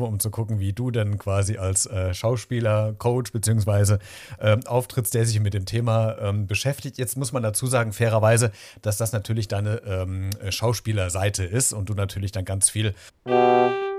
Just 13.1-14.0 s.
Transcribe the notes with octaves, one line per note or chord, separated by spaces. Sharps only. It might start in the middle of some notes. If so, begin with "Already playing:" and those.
B2 G4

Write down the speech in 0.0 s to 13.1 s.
um zu gucken, wie du denn quasi als äh, Schauspieler, Coach beziehungsweise äh, auftrittst, der sich mit dem Thema ähm, beschäftigt Jetzt muss man dazu sagen, fairerweise, dass das natürlich deine ähm, Schauspielerseite ist und du natürlich dann ganz viel